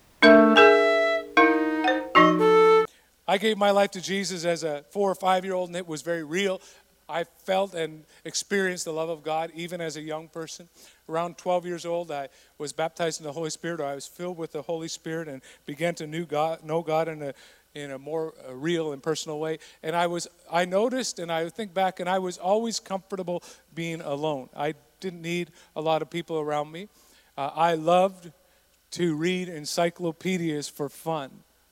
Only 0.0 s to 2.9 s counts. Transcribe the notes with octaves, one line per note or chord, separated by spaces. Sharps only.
A3 D4 A#4 E5
G#4 A#4 E5 G#5
D#4 E4 A#4 F5
C5 F#5
F3 D#4 F#4 D#5
A4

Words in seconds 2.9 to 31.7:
I gave my life to Jesus as a four or five year old, and it was very real. I felt and experienced the love of God even as a young person. Around 12 years old, I was baptized in the Holy Spirit, or I was filled with the Holy Spirit and began to know God, know God in a in a more real and personal way. And I was I noticed and I think back and I was always comfortable being alone. I didn't need a lot of people around me. Uh, I loved to read encyclopedias for fun.